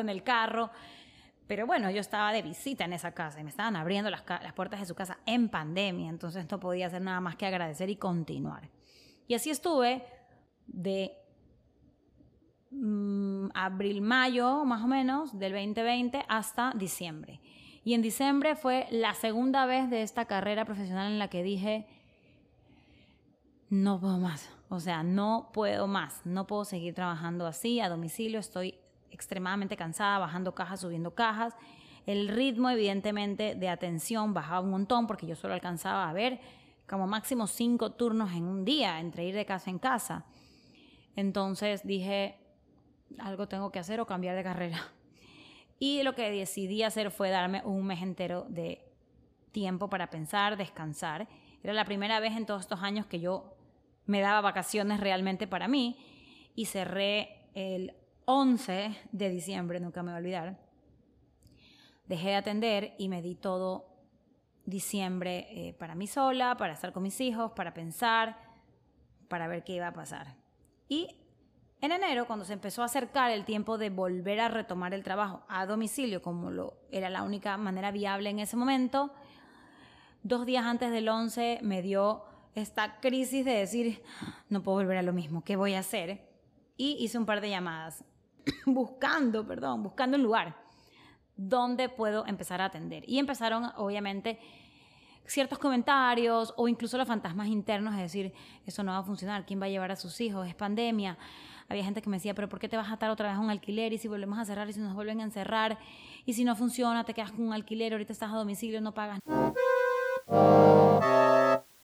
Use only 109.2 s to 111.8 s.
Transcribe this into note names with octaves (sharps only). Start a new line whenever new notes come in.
D2 C3 D#4
B4 C5
G#2 D#3 G3 A#3
C3 C#5 D#5 E5 A5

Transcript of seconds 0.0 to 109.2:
en el carro. Pero bueno, yo estaba de visita en esa casa y me estaban abriendo las, puertas de su casa en pandemia, entonces no podía hacer nada más que agradecer y continuar. Y así estuve de mm, abril, mayo más o menos del 2020 hasta diciembre. Y en diciembre fue la segunda vez de esta carrera profesional en la que dije, no puedo más, o sea, no puedo más, no puedo seguir trabajando así a domicilio, estoy extremadamente cansada, bajando cajas, subiendo cajas. El ritmo, evidentemente, de atención bajaba un montón porque yo solo alcanzaba a ver como máximo cinco turnos en un día entre ir de casa en casa. Entonces dije, algo tengo que hacer o cambiar de carrera. Y lo que decidí hacer fue darme un mes entero de tiempo para pensar, descansar. Era la primera vez en todos estos años que yo me daba vacaciones realmente para mí y cerré el 11 de diciembre, nunca me voy a olvidar, dejé de atender y me di todo diciembre eh, para mí sola, para estar con mis hijos, para pensar, para ver qué iba a pasar. Y en enero, cuando se empezó a acercar el tiempo de volver a retomar el trabajo a domicilio, como lo era la única manera viable en ese momento, dos días antes del 11 me dio esta crisis de decir, no puedo volver a lo mismo, ¿qué voy a hacer? Y hice un par de llamadas buscando, perdón, buscando un lugar donde puedo empezar a atender. Y empezaron, obviamente, ciertos comentarios o incluso los fantasmas internos, es decir, eso no va a funcionar, ¿quién va a llevar a sus hijos? Es pandemia. Había gente que me decía, pero ¿por qué te vas a atar otra vez a un alquiler? Y si volvemos a cerrar y si nos vuelven a encerrar y si no funciona, te quedas con un alquiler, ahorita estás a domicilio, no pagas